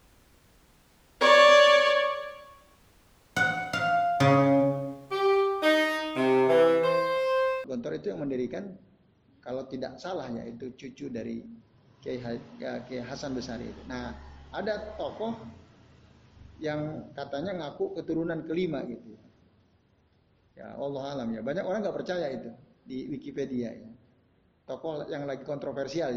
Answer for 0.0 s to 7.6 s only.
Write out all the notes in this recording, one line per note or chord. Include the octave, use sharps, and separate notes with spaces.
C#5 D5
F#5
F5
C#3
G4
D#4
C3
E3
C5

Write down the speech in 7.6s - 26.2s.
Gontor itu yang mendirikan kalau tidak salah ya itu cucu dari Kiai, ya, Kiai Hasan Besari. Nah ada tokoh yang katanya ngaku keturunan kelima gitu. Ya Allah alam ya banyak orang nggak percaya itu di Wikipedia ya. Tokoh yang lagi kontroversial